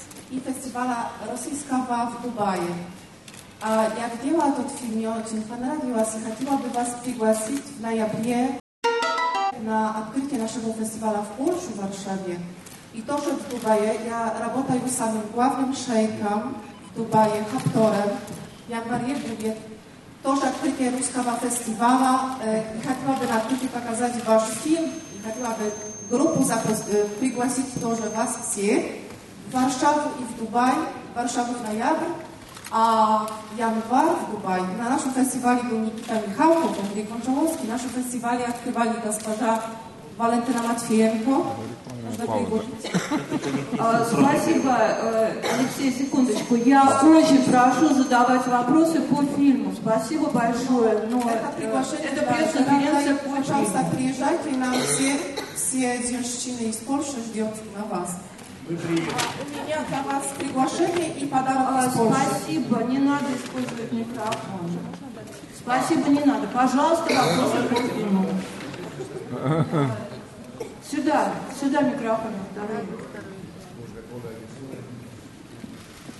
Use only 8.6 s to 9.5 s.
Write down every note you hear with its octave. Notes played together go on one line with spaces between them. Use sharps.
A#4
E5
B5
G4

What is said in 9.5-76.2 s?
на открытие нашего фестиваля в Польше, в Варшаве. И тоже в Дубае. Я работаю с самым главным шейком в Дубае, Хапторем. В январе будет тоже открытие русского фестиваля. Э, и хотела бы на открытии показать ваш фильм. И хотела бы группу запрос- э, пригласить тоже вас всех в Варшаву и в Дубай. В Варшаву в ноябрь, A januar w Dubaju, na naszym festiwalu był Nikita Michałko, Andrzej Konczałowski, nasze festiwali odkrywali госпожа Валентина пригласить. А, Спасибо, э, Алексей, секундочку. Я очень прошу задавать вопросы по фильму. Спасибо большое. Но Это э, приглашение это пресс-конференция по Пожалуйста, приезжайте нам все, все девчины из Польши ждет на вас. Мы приедем. У меня для вас приглашение и подарок из Польши. Спасибо, не надо использовать микрофон. Спасибо, не надо. Пожалуйста, вопросы по фильму. Сюда, сюда микрофон.